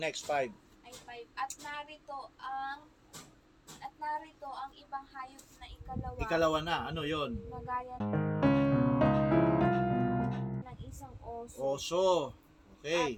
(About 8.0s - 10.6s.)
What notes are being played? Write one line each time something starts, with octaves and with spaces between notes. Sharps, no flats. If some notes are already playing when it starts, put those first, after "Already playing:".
Already playing: G#2
D#3
C#2 C#4
B2
C#2 D#4
C#3 F3 E4
C2 F4
B2
C2